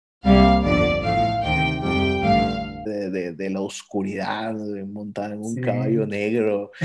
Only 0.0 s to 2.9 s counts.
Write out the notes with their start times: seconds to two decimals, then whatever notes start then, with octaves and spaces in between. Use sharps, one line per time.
0.24 C2 C3 G3 A#3 F5
0.64 G1 F2 D3 F3 D5
1.03 A1 A2 F3 A3 F5
1.43 D2 C3 D#3 G5
1.82 F2 C3 G3 G5
2.22 A1 G2 D3 A3 F5